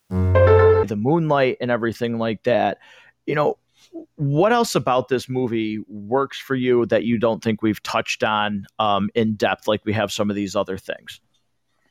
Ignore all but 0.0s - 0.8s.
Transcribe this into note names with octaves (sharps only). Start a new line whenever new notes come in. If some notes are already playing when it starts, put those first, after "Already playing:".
F#2
C5
A4
A4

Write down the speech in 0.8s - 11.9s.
the moonlight and everything like that. You know, what else about this movie works for you that you don't think we've touched on um, in depth, like we have some of these other things?